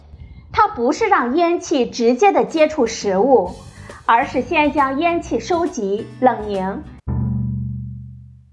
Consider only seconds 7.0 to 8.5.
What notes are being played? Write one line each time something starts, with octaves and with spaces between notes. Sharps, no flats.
D#2 B2 G3 A3